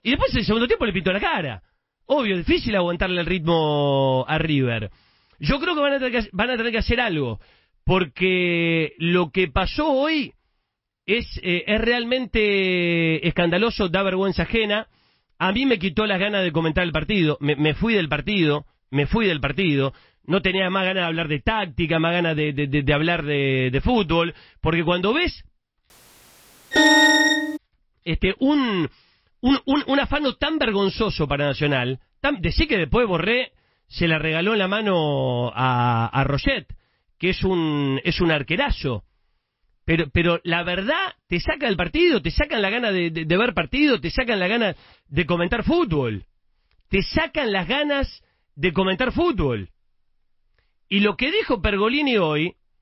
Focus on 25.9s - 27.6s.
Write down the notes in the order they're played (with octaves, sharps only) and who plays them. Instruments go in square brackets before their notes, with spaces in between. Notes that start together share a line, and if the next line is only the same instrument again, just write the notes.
[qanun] D4 D#4 A5 [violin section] A#6